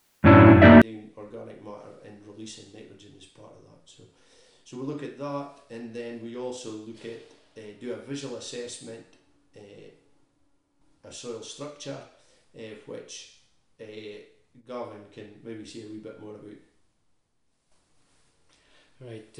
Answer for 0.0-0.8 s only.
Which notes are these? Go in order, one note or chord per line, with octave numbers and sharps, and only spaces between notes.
F#2 A2 F#3 C#4 D4 E4
A3 A#3 D#4 F#4 D5 E5